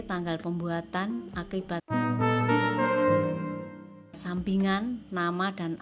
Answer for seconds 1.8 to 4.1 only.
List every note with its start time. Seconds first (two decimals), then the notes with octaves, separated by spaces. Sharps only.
1.90 A#2 G3 B3 D#4
2.20 A#2 G3 B3 A4
2.49 F#3 A#3 D4 A#4
2.78 F#3 A#3 D4 C5
3.08 G#2 E3 G3